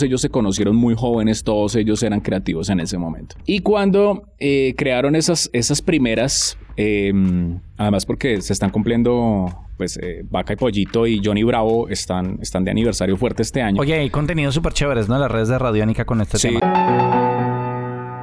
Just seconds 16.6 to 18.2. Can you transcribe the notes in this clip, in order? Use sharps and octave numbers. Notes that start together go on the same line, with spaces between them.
F#3 G#5
A5
B2 G#5
A5
B3 A5
B2